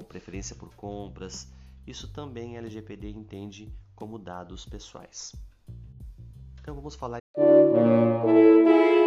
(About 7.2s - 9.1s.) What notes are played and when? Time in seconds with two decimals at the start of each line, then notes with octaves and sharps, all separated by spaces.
7.36 D3 D4 E4 F#4 D5
7.72 A#2 C#5
8.23 E4 A4
8.66 E4 F4 G#4